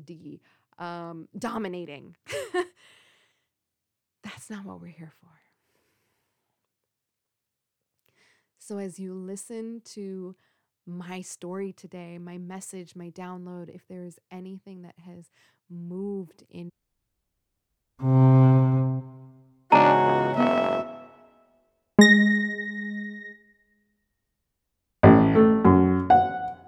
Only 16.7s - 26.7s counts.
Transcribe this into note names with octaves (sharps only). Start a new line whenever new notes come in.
C3
E2 G#2 C#3 D4 F#4 A#5
C#2
F#1 B3 F#4 E5
G#3 A#6
A1
A3
F#2
F#5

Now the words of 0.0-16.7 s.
d um dominating that's not what we're here for so as you listen to my story today my message my download if there is anything that has moved in